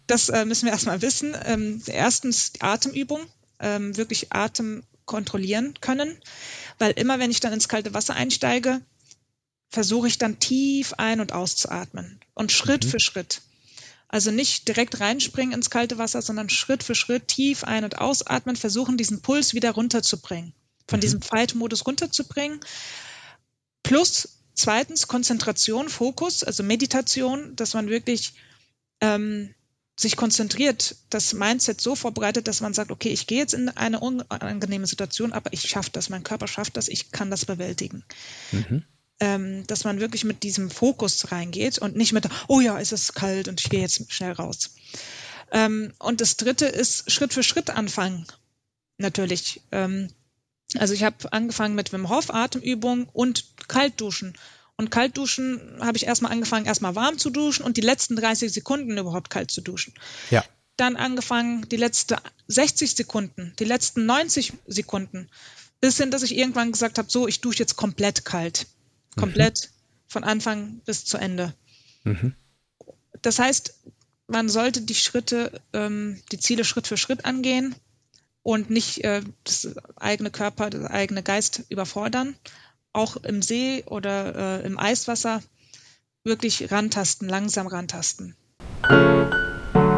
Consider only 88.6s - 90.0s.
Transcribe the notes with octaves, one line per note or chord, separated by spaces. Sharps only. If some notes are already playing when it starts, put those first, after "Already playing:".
F#6
C#3 F3 A3 C#4 F6
F#6
D3 F#3 A3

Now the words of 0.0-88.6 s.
Das äh, müssen wir erstmal wissen. Ähm, erstens die Atemübung, ähm, wirklich Atem kontrollieren können, weil immer wenn ich dann ins kalte Wasser einsteige, versuche ich dann tief ein- und auszuatmen und Schritt mhm. für Schritt. Also nicht direkt reinspringen ins kalte Wasser, sondern Schritt für Schritt tief ein- und ausatmen, versuchen diesen Puls wieder runterzubringen von mhm. diesem Fight-Modus runterzubringen. Plus zweitens Konzentration, Fokus, also Meditation, dass man wirklich ähm, sich konzentriert, das Mindset so vorbereitet, dass man sagt, okay, ich gehe jetzt in eine unangenehme Situation, aber ich schaffe das, mein Körper schafft das, ich kann das bewältigen. Mhm. Ähm, dass man wirklich mit diesem Fokus reingeht und nicht mit, oh ja, es ist kalt und ich gehe jetzt schnell raus. Ähm, und das Dritte ist Schritt für Schritt anfangen. Natürlich. Ähm, also ich habe angefangen mit Wim Hof Atemübung und Kaltduschen. Und Kaltduschen habe ich erstmal angefangen, erstmal warm zu duschen und die letzten 30 Sekunden überhaupt kalt zu duschen. Ja. Dann angefangen, die letzten 60 Sekunden, die letzten 90 Sekunden, bis hin, dass ich irgendwann gesagt habe, so, ich dusche jetzt komplett kalt. Komplett mhm. von Anfang bis zu Ende. Mhm. Das heißt, man sollte die Schritte, ähm, die Ziele Schritt für Schritt angehen und nicht äh, das eigene Körper, das eigene Geist überfordern. Auch im See oder äh, im Eiswasser wirklich rantasten, langsam rantasten.